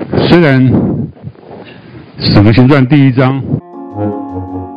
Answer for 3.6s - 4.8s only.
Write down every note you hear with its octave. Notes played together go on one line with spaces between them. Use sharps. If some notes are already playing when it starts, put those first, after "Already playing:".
Already playing: F3
A#3 C#4 F4
G#2 F3
A#3 C#4 F4
F#2 D#3
F#2 F#3 A#3 C#4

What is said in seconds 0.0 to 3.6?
虽然使徒行传第一章，